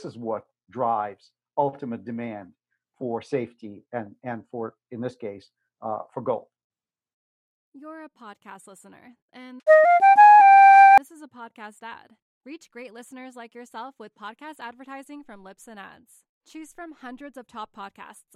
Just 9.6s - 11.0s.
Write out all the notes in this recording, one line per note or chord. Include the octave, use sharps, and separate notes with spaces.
D#5
F5
G5
G#5
G5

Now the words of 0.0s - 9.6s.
is what drives ultimate demand for safety and and for in this case uh, for gold. You're a podcast listener, and